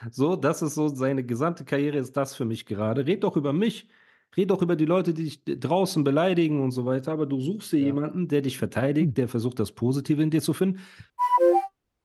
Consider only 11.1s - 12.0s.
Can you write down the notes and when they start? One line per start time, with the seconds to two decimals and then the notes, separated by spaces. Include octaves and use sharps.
11.20 B5
11.39 F4 C5
11.52 G5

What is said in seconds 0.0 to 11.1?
So, das ist so seine gesamte Karriere, ist das für mich gerade. Red doch über mich. Red doch über die Leute, die dich draußen beleidigen und so weiter. Aber du suchst dir Ja. jemanden, der dich verteidigt, der versucht, das Positive in dir zu finden.